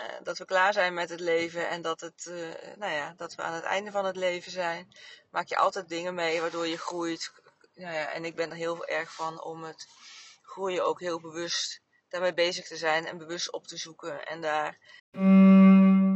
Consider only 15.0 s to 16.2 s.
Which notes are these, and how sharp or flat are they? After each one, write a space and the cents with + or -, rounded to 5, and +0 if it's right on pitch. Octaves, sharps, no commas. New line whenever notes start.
G3 -35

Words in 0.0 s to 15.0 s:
dat we klaar zijn met het leven en dat, het, uh, nou ja, dat we aan het einde van het leven zijn, maak je altijd dingen mee waardoor je groeit. Nou ja, en ik ben er heel erg van om het groeien ook heel bewust daarmee bezig te zijn en bewust op te zoeken en daar